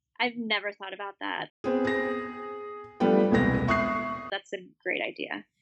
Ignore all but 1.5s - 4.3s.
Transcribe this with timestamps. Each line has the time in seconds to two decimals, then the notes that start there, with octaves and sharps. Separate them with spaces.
1.64 B3 C4 G#4
1.85 G#4 A#6
3.00 F3 G3 A3 B3 D4 G5
3.31 E1 C2 G#3 B3 A#6
3.67 E5 C#6 D#6 F#6 C7